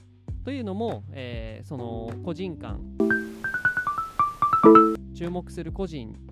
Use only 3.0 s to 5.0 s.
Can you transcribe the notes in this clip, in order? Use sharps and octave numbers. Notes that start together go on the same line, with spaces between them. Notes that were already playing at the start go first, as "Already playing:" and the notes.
Already playing: A3 E4 G4
G6
G6
F#6
F#6
F#6
D6
E6
D6
D6
E6
A3 E4 A4 D6
E6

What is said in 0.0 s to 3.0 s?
というのも、えーその個人間